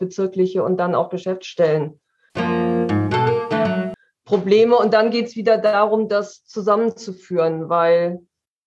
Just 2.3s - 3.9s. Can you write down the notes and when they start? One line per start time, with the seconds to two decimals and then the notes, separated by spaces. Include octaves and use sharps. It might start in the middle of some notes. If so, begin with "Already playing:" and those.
2.35 F#2 F3 A#3
2.89 G#2
3.11 B2 A4
3.27 A#3
3.51 D3 E3 A3
3.65 F#3